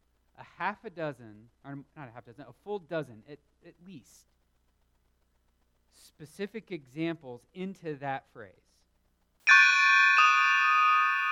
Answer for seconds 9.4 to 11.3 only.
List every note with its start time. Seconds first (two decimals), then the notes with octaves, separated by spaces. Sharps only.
9.47 C#6 F#6 G6 A6 D7 D#7
10.17 D#6 E7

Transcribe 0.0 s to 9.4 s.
a half a dozen, or not a half dozen, a full dozen at, at least, specific examples into that phrase.